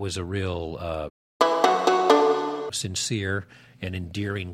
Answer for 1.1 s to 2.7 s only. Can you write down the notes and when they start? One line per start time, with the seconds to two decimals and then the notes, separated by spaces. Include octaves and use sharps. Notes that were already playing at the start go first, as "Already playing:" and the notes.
1.41 E3 E4
1.64 F#3 F#4
1.87 F#3 F#4
2.10 D3 D4